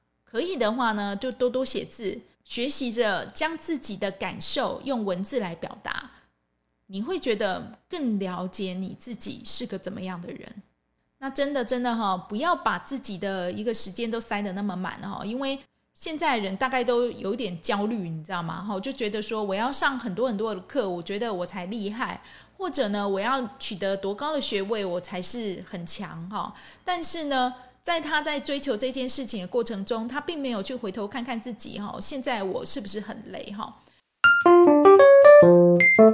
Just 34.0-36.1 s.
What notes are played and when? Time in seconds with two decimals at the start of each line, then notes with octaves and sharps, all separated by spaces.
34.24 F6
34.46 F4
34.67 D4
34.85 G4
34.99 C#5
35.25 D5
35.42 F3
35.80 C7
35.99 A3